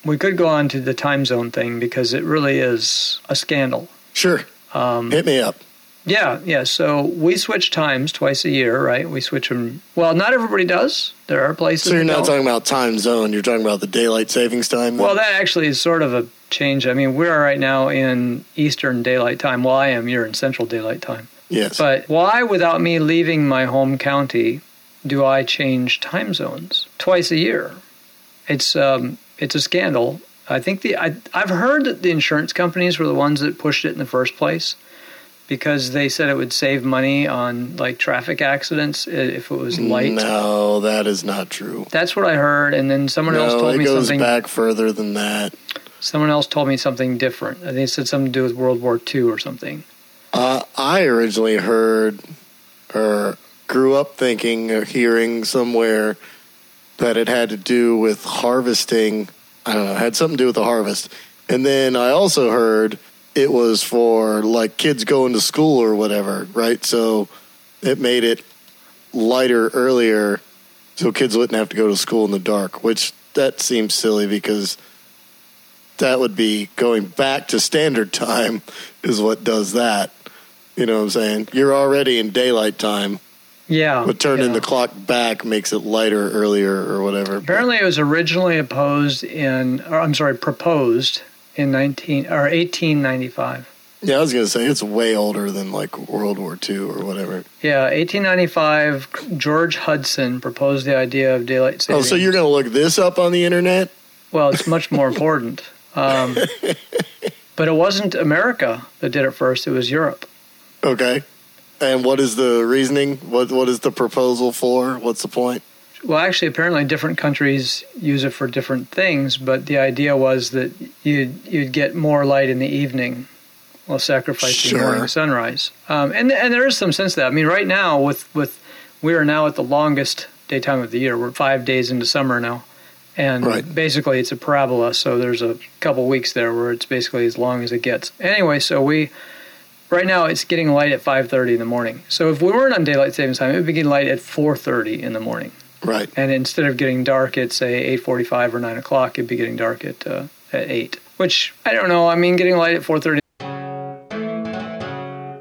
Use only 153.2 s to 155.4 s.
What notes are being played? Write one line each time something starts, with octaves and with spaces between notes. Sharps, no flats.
C#3 F#3
E3 A3
E3
F#3
E3
C#3 F#3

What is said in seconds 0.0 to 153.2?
we could go on to the time zone thing because it really is a scandal. Sure. Um, Hit me up. Yeah, yeah. So we switch times twice a year, right? We switch them. Well, not everybody does. There are places. So you're not talking about time zone. You're talking about the daylight savings time. Well, that actually is sort of a change. I mean, we're right now in Eastern Daylight Time. Well, I am. You're in Central Daylight Time. Yes. But why, without me leaving my home county, do I change time zones twice a year? It's um, it's a scandal. I think the I, I've heard that the insurance companies were the ones that pushed it in the first place because they said it would save money on like traffic accidents if it was light. No, that is not true. That's what I heard, and then someone else no, told it me goes something. back further than that. Someone else told me something different. I think it said something to do with World War II or something. I originally heard or grew up thinking or hearing somewhere that it had to do with harvesting. I don't know, it had something to do with the harvest. And then I also heard it was for like kids going to school or whatever, right? So it made it lighter earlier so kids wouldn't have to go to school in the dark, which that seems silly because that would be going back to standard time is what does that. You know what I'm saying? You're already in daylight time, Yeah. but turning yeah. the clock back makes it lighter earlier or whatever. Apparently, it was originally opposed in, or I'm sorry, proposed in 19 or 1895. Yeah, I was gonna say it's way older than like World War II or whatever. Yeah, 1895. George Hudson proposed the idea of daylight saving. Oh, so you're gonna look this up on the internet? Well, it's much more important. Um, but it wasn't America that did it first; it was Europe. Okay. And what is the reasoning? What what is the proposal for? What's the point? Well, actually, apparently, different countries use it for different things. But the idea was that you'd you'd get more light in the evening, while sacrificing Sure. morning sunrise. Um, and and there is some sense to that. I mean, right now, with with we are now at the longest daytime of the year. We're five days into summer now, and Right. basically it's a parabola. So there's a couple weeks there where it's basically as long as it gets. Anyway, so we. Right now, it's getting light at 5:30 in the morning. So if we weren't on daylight savings time, it would be getting light at 4:30 in the morning Right. and instead of getting dark at say 8.45 or 9 o'clock it'd be getting dark at, uh, at 8 which i don't know i mean getting light at 4.30 in